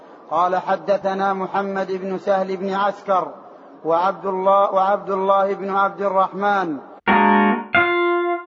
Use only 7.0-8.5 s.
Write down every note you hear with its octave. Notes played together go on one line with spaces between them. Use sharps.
G#3 A#3 D4 F#4 A#4
F4 F5